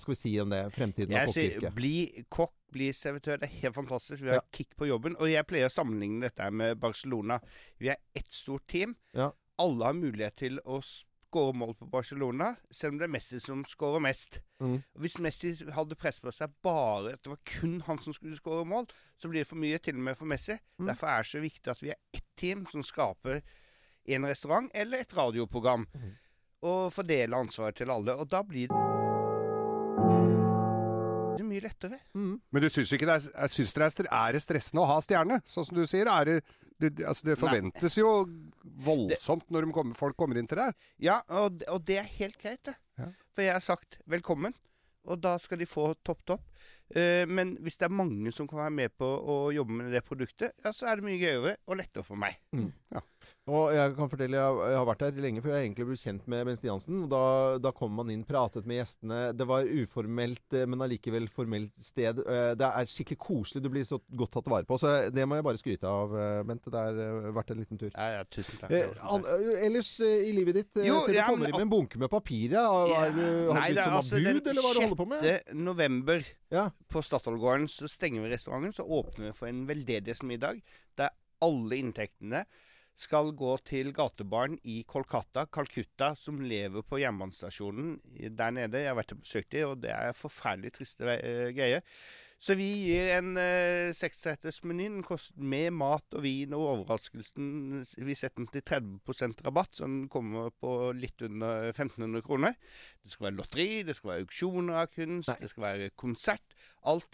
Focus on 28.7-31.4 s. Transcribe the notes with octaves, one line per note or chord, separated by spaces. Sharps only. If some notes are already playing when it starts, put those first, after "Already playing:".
Already playing: A2 E3 G3 G#4
A2 F3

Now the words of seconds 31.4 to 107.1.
det mye lettere. Men du syns ikke det er, jeg syns det er, er det stressende å ha stjerne? Sånn som du sier. Er det, det, altså det forventes jo voldsomt når de kommer, folk kommer inn til deg. Ja, og, og det er helt greit, det. Ja. For jeg har sagt velkommen, og da skal de få topp topp. Uh, men hvis det er mange som kan være med på å jobbe med det produktet, ja, så er det mye gøyere og lettere for meg. Og jeg kan fortelle, jeg, jeg har vært der lenge før jeg egentlig ble kjent med Ben Stiansen. Da, da kom man inn, pratet med gjestene. Det var uformelt, eh, men allikevel formelt sted. Eh, Det er skikkelig koselig. Du blir så godt tatt vare på. Så det må jeg bare skryte av, Bente. Bent. Det har eh, vært en liten tur. Ja, ja, tusen takk. Eh, an, eh, ellers eh, i livet ditt, eh, Jo, ser du ja, kommer men inn med en bunke med papirer. Har, har, du- har Nei, det er som altså abud, den eller hva er du holder på med? 6. november Ja. på Statoil-gården så stenger vi restauranten, så åpner vi for en veldedighetsmiddag der alle inntektene skal gå til gatebarn i Kolkata, Calcutta, som lever på jernbanestasjonen der nede. Jeg har vært og besøkt dem, og det er forferdelig triste eh, greier. Så vi gir en eh, seksretters-meny med mat og vin og overraskelsen. Vi setter den til 30% rabatt, så den kommer på litt under 1500 kroner. Det skal være lotteri, det skal være auksjoner av kunst, det skal være konsert. Alt